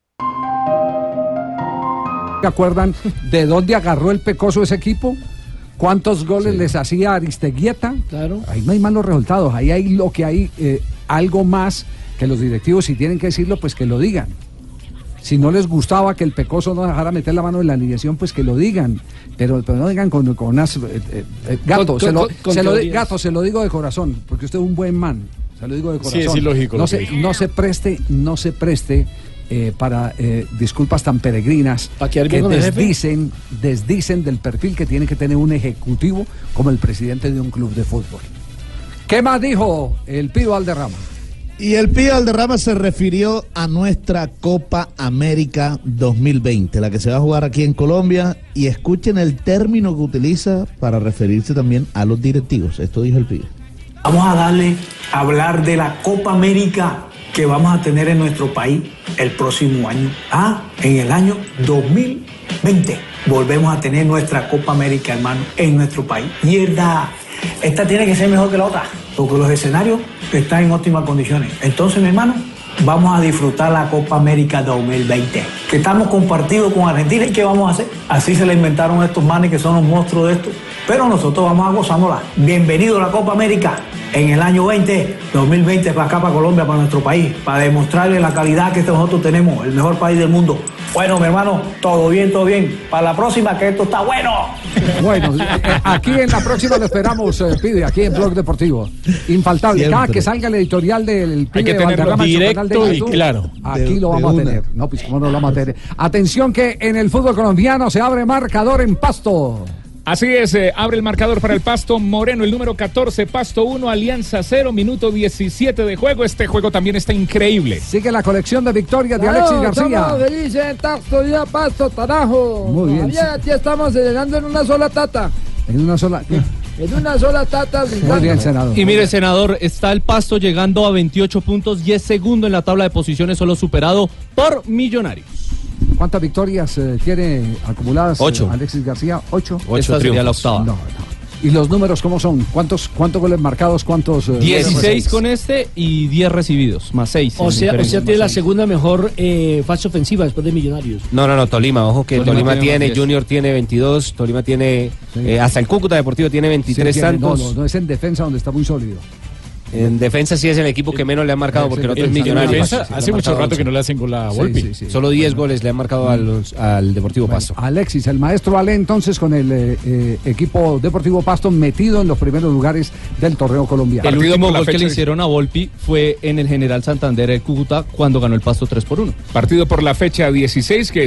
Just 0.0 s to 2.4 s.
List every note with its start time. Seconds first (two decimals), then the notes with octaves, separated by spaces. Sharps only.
0.20 C3 C6
0.43 G5
0.66 F3 C4 D#5
0.89 D#5
1.12 C3 D#5
1.36 F5
1.58 F3 C4 A#5
1.82 C6
2.05 F2 D#6
2.27 D#6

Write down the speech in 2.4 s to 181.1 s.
se acuerdan de dónde agarró el pecoso ese equipo, cuántos goles les hacía Aristeguieta. Claro. Ahí no hay malos resultados, ahí hay lo que hay, eh, algo más que los directivos, si tienen que decirlo, pues que lo digan. Si no les gustaba que el Pecoso no dejara meter la mano en la alineación, pues que lo digan. Pero, pero no digan con, con unas. eh, eh, eh, gato, Con- se lo, con- con se lo gato, se lo digo de corazón, porque usted es un buen man. Se lo digo de Sí, corazón. es ilógico No se, no se preste, no se preste eh, para eh, disculpas tan peregrinas que desdicen, desdicen del perfil que tiene que tener un ejecutivo como el presidente de un club de fútbol. ¿Qué más dijo el Pío Valderrama? Y el Pío Alderrama se refirió a nuestra Copa América 2020, la que se va a jugar aquí en Colombia. Y escuchen el término que utiliza para referirse también a los directivos. Esto dijo el Pío. Vamos a darle a hablar de la Copa América que vamos a tener en nuestro país el próximo año. Ah, en el año 2020 volvemos a tener nuestra Copa América, hermano, en nuestro país. Mierda, esta tiene que ser mejor que la otra, porque los escenarios está en óptimas condiciones. Entonces, mi hermano, vamos a disfrutar la Copa América 2020. Que estamos compartidos con Argentina y ¿qué vamos a hacer? Así se la inventaron estos manes que son los monstruos de esto. Pero nosotros vamos a gozándola. Bienvenido a la Copa América en el año 20, 2020 para acá, para Colombia, para nuestro país, para demostrarle la calidad que nosotros tenemos, el mejor país del mundo. Bueno, mi hermano, todo bien, todo bien. Para la próxima, que esto está bueno. Bueno, eh, aquí en la próxima lo esperamos, eh, Pide, aquí en Blog Deportivo. Infaltable. Cada que salga el editorial del Pide que tenerlo Valderrama en su canal de directo y YouTube, claro. Aquí De- lo de vamos a tener. No, pues cómo no lo vamos a tener. Atención que en el fútbol colombiano se abre marcador en pasto. Así es, eh, abre el marcador para el Pasto Moreno, el número 14, Pasto 1, Alianza 0, minuto 17 de juego. Este juego también está increíble. Sigue la colección de victorias de Claro, Alexis García. Estamos felices en Taxo, ya pasto, tarajo. Muy bien, Ya, ya estamos celebrando en una sola tata. En una sola. En una sola tata. brincando. Y mire, senador, está el Pasto llegando a 28 puntos y es segundo en la tabla de posiciones, solo superado por Millonarios. ¿Cuántas victorias eh, tiene acumuladas eh, Ocho. Alexis García? ¿Ocho? Esta sería la octava. No, no. ¿Y los números cómo son? ¿Cuántos, cuántos goles marcados? ¿Cuántos? eh, 16 con este y 10 recibidos, más 6. O sea, o sea, tiene la segunda mejor eh, fase ofensiva después de Millonarios. No, no, no, Tolima, ojo que Tolima Tolima, tiene. Junior tiene 22, Tolima tiene, eh, hasta el Cúcuta Deportivo tiene Sí, 23 tiene- no, tantos. no, no, es en defensa donde está muy sólido. En defensa sí es el equipo que menos le han marcado porque el otro es defensa, le hace mucho rato que 11. no le hacen gol a Sí, Volpi. sí, sí. Solo 10 goles le han marcado a los- al Deportivo Pasto. Alexis, el maestro Ale, entonces con el eh, eh, equipo Deportivo Pasto metido en los primeros lugares del torneo colombiano. El último gol que le hicieron a Volpi fue en el General Santander el Cúcuta cuando ganó el Pasto 3 por 1. Partido por la fecha 16 que